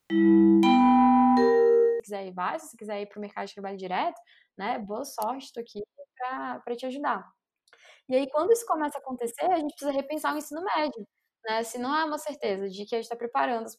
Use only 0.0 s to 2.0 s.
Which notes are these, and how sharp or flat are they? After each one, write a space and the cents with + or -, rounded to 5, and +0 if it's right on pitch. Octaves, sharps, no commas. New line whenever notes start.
G3 +25 E4 +0
B3 +10 G5 +0 B5 +0
G4 +0 A#4 +0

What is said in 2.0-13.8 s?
quiser ir, vai, se você quiser ir para o mercado de trabalho direto, né, boa sorte, estou aqui para te ajudar. E aí, quando isso começa a acontecer, a gente precisa repensar o ensino médio. Né, se não é uma certeza de que a gente está preparando